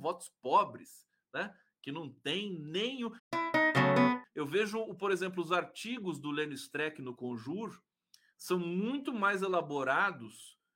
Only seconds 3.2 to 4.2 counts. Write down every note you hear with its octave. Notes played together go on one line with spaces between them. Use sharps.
E4
D#4
C#3 F#3 A3 B3
B3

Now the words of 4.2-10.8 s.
Eu vejo, por exemplo, os artigos do Lênin Streck no Conjur, são muito mais elaborados